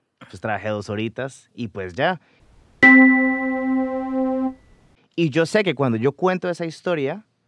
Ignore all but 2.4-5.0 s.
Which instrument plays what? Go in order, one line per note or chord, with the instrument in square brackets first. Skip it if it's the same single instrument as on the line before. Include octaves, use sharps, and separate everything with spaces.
[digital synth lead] C4 [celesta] B6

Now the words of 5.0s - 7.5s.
Y yo sé que cuando yo cuento esa historia,